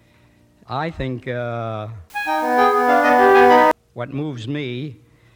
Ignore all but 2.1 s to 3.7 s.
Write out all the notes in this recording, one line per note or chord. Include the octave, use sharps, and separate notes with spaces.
G#5
D#4 G5
B3
G#4 G5
B3
D4 F5
B3 D#5
G4
B3 G#5
D#4 B5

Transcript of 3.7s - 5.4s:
what moves me,